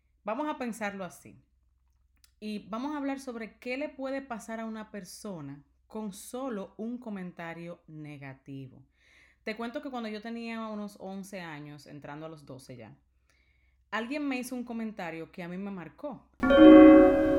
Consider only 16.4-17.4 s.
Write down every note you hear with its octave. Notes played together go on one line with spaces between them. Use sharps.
C4
C#5
D#4
F#4
C#4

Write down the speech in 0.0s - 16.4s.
Vamos a pensarlo así. Y vamos a hablar sobre qué le puede pasar a una persona con solo un comentario negativo. Te cuento que cuando yo tenía unos 11 años, entrando a los 12 ya, alguien me hizo un comentario que a mí me marcó.